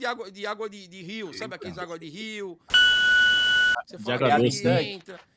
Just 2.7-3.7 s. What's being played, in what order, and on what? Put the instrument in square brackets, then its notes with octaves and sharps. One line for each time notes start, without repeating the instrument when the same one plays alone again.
[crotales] F#6 F#7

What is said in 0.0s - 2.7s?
de água de, água de, de rio, sabe aqueles água de rio?